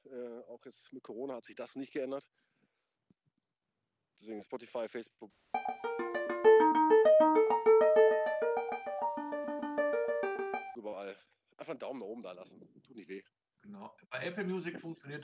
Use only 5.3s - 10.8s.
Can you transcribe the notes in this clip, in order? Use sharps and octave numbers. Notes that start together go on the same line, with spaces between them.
G5
G5
A#4
F4
D5
F4
A4
D#4
D#4
A4
D#5
D#4
A4
A#5
A4
D#5
A4
D#5
D5
A#4
G5
G5
D5
A#5
D4
D5
D4
D4
D5
A#4
D5
G4
G4
G5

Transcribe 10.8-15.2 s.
überall. Einfach einen Daumen nach oben da lassen. Tut nicht weh. Genau. Bei Apple Music funktioniert